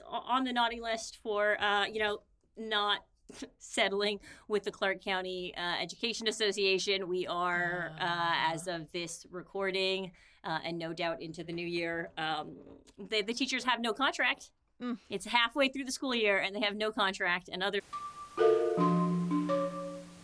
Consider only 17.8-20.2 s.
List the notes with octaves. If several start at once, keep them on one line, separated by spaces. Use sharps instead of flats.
D6
F4 F#4 A4 A#4 D#5 F5
F3 D4 F#4 C6
D4
C#5 D6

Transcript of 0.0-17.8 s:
on the naughty list for uh, you know not settling with the Clark County uh, Education Association. We are uh, as of this recording, uh, and no doubt into the new year. Um, the, the teachers have no contract. Mm. It's halfway through the school year and they have no contract, and other